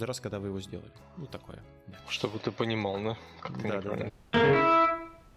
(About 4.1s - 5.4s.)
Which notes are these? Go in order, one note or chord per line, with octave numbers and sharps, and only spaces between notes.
A#3
C#3
E4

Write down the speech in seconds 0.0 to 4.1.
раз, когда вы его сделали. Ну, такое. Да. Чтобы ты понимал, да? Как ты да, да, да.